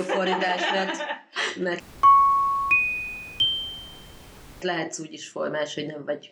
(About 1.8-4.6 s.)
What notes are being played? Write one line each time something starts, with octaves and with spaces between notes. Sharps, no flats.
C#6
D#7
G7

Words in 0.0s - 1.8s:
fordítás, mert, mert